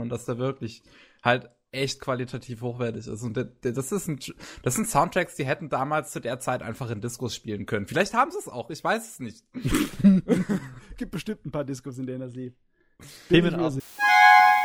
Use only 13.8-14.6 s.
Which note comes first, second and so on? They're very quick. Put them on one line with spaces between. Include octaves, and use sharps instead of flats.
G#5 C6 F#5